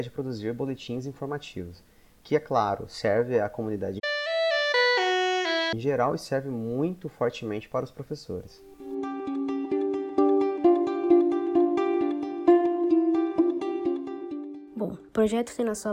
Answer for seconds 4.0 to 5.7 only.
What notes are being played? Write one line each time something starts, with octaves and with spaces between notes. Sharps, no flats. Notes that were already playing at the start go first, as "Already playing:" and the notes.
D5
E5
D5
B4
F#4
E4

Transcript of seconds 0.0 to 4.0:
de produzir boletins informativos, que, é claro, serve à comunidade